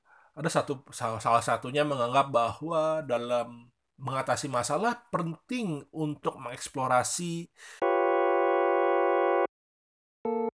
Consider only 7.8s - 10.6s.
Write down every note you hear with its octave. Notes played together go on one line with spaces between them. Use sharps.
F4 G4 B4 C#5
A#3 A4